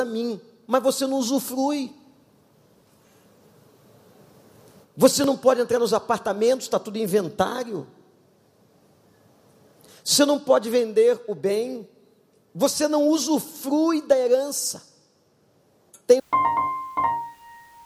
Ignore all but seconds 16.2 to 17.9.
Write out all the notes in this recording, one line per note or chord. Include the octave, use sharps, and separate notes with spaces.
C6
A#5
C6
C6
A#5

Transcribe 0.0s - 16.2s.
mim, mas você não usufrui. Você não pode entrar nos apartamentos, está tudo inventário. Você não pode vender o bem. Você não usufrui da herança. Tem